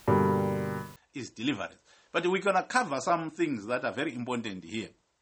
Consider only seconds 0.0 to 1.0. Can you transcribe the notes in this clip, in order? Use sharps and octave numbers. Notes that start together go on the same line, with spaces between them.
G2 B2 D3 G3 A#3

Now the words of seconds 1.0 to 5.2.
is deliverance. But we're going to cover some things that are very important here.